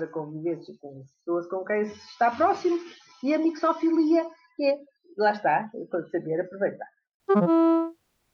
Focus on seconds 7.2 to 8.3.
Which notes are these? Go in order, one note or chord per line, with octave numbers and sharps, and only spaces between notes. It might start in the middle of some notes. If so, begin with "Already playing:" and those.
G4
G#3
F3
E4